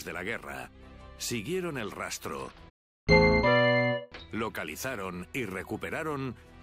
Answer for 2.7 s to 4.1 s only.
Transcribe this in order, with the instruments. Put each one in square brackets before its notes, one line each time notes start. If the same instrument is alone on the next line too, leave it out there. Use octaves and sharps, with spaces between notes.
[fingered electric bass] A1 E2 [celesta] G#4 C5 A5 [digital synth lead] C7
[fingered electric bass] B2 [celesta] B4 B5 [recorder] D5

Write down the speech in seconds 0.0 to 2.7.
de la guerra. Siguieron el rastro,